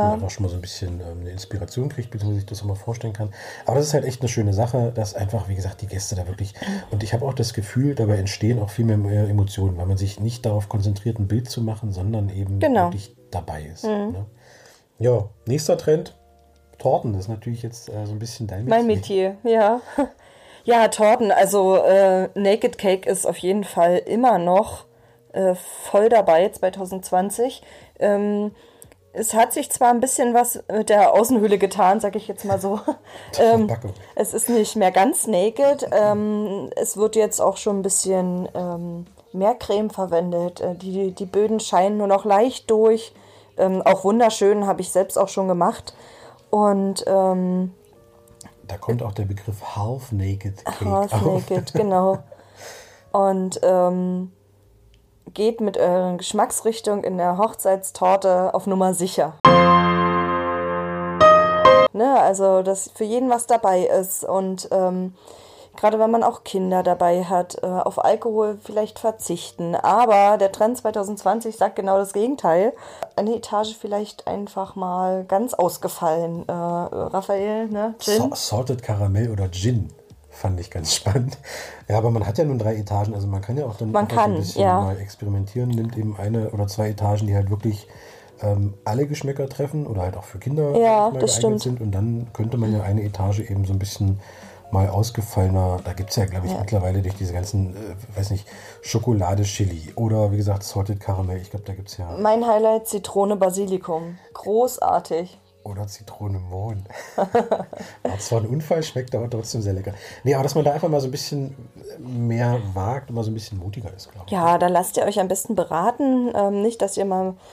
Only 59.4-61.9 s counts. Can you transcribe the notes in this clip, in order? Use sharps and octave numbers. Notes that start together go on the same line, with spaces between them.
F2 F3 C5 C6
D#5 D#6
C5 C6